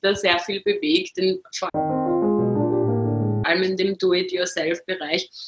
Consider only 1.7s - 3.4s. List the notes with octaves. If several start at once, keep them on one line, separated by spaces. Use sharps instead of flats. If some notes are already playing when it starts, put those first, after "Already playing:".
D#3
C4
F4
G#3
B2 F#3
A2 D4
A#2
G4
A2
A#3
D3
G#3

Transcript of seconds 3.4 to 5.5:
allem in dem Do-it-yourself-Bereich